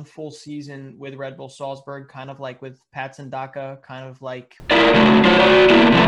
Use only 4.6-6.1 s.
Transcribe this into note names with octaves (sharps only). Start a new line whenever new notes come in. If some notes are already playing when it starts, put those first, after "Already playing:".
E4 F4 A#4 D5
C#3 F#3 A3
F4 C5 C#5
F#4 D5
A#3 B3 E4
C3 F3 A3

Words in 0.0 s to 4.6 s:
full season with Red Bull Salzburg, kind of like with Patson Daka, kind of like